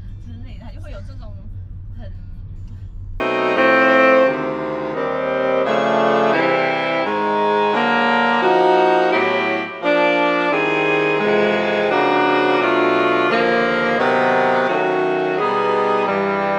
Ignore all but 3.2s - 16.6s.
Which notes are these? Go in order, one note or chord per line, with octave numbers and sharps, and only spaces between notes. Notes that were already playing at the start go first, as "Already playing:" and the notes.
Already playing: B2 F#3 A3 C4 D#4
A2 F3 A3 C4
D2 C3 D#3
D#2 D#3 G3 C4
C#3 F3 A3 D4
C3 E3 G3 C4 E4
G#2 D#3 G#3
D3 F#3 A#3
F3 A#3 D#4 F#4
A2 F#3 B3 E4 G4
F3 A#3 D4
D#3 G3 C4 E4 G#4
F2 C3 E3 G#3
C#3 F3 A#3 D4 F#4
B2 F#3 A3 D4 F4
D#2 D3 F3 A#3
C3 D#3 F#3 B3
D#3 F#3 A3 C#4 F#4
B2 G3 B3 D#4 G#4
G2 E3 G3